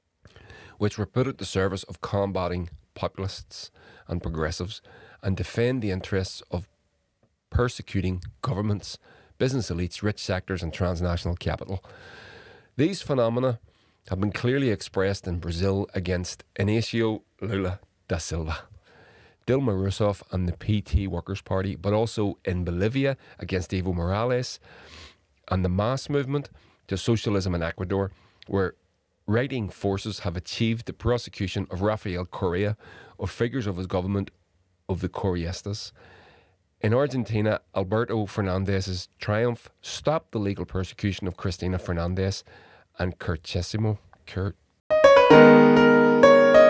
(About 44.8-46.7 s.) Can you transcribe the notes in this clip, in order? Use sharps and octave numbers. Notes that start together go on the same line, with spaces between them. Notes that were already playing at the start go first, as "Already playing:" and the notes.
D#5
C#5
B4
D#3 G#3 B3 A#4
A#4
C#5
D#5